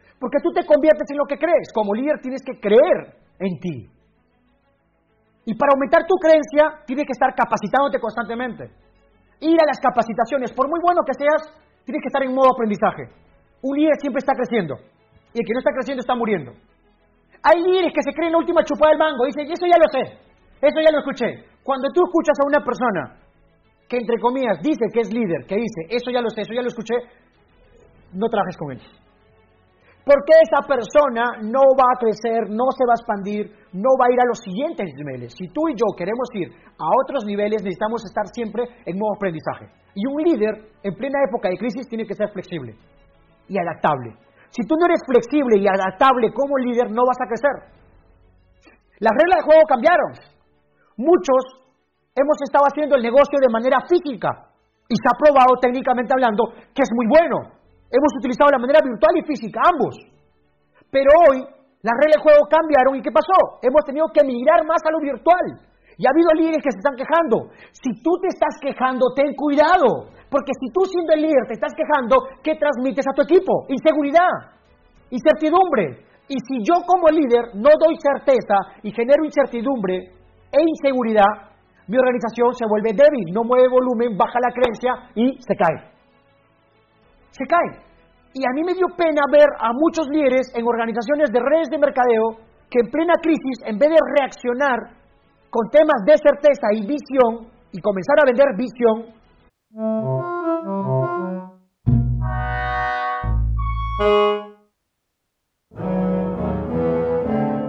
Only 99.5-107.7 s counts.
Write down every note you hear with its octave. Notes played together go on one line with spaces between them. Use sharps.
A3
C3
F4
E4
G3
C3
F4
F#3
A#1 B2 A#3
B3 D#4 F#4
A1
C#6
G#3
G#1 E3 F#3
D#2 A2 D#3 F#3 G#3 A#3
E2 E3 F3 B3
C#2 D3 A3 C4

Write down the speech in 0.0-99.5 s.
Porque tú te conviertes en lo que crees. Como líder tienes que creer en ti. Y para aumentar tu creencia, tienes que estar capacitándote constantemente. Ir a las capacitaciones, por muy bueno que seas, tienes que estar en modo aprendizaje. Un líder siempre está creciendo. Y el que no está creciendo está muriendo. Hay líderes que se creen la última chupada del mango. Dicen, eso ya lo sé. Eso ya lo escuché. Cuando tú escuchas a una persona que, entre comillas, dice que es líder, que dice, eso ya lo sé, eso ya lo escuché, no trabajes con él. Porque esa persona no va a crecer, no se va a expandir, no va a ir a los siguientes niveles. Si tú y yo queremos ir a otros niveles, necesitamos estar siempre en modo aprendizaje. Y un líder, en plena época de crisis, tiene que ser flexible y adaptable. Si tú no eres flexible y adaptable como líder, no vas a crecer. Las reglas de juego cambiaron. Muchos hemos estado haciendo el negocio de manera física y se ha probado técnicamente hablando que es muy bueno. Hemos utilizado la manera virtual y física, ambos. Pero hoy las reglas de juego cambiaron y ¿qué pasó? Hemos tenido que migrar más a lo virtual. Y ha habido líderes que se están quejando. Si tú te estás quejando, ten cuidado. Porque si tú siendo el líder te estás quejando, ¿qué transmites a tu equipo? Inseguridad, incertidumbre. Y si yo como líder no doy certeza y genero incertidumbre e inseguridad, mi organización se vuelve débil, no mueve volumen, baja la creencia y se cae se cae. Y a mí me dio pena ver a muchos líderes en organizaciones de redes de mercadeo que en plena crisis, en vez de reaccionar con temas de certeza y visión y comenzar a vender visión,